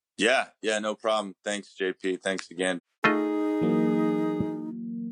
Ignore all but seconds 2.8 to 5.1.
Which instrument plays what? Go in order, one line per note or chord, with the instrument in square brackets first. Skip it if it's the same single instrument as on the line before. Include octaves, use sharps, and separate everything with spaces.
[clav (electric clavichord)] A3 F4 D#5 [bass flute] D#4 [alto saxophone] G#4
[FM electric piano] E3 F#3 A#3